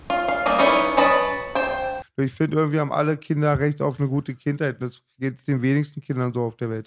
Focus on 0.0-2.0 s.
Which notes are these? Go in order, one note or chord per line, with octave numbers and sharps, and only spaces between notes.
F4
F5
G3 A#3 D#5
B3 C#4 D#4 E4 B4
F#3 B4 D#5 A5 B5
C5 G5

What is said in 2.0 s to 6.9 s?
Ich finde, irgendwie haben alle Kinder Recht auf eine gute Kindheit. Das geht den wenigsten Kindern so auf der Welt.